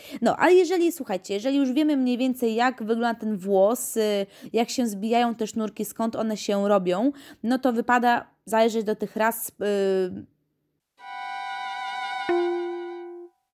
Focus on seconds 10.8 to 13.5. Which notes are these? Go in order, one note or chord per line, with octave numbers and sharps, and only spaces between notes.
F#5 G5 B5
F4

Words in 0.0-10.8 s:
No, ale jeżeli, słuchajcie, jeżeli już wiemy mniej więcej jak wygląda ten włos, yy, jak się zbijają te sznurki, skąd one się robią, no to wypada zajrzeć do tych ras yy,